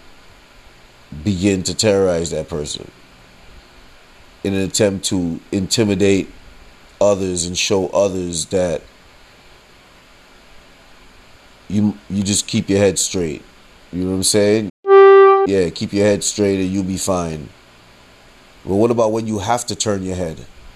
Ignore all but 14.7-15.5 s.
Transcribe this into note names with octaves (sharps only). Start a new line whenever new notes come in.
G4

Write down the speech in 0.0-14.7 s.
begin to terrorize that person in an attempt to intimidate others and show others that you you just keep your head straight. You know what I'm saying?